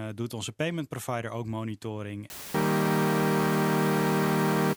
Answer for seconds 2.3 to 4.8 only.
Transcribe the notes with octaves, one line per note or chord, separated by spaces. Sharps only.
D#3 G3 A#3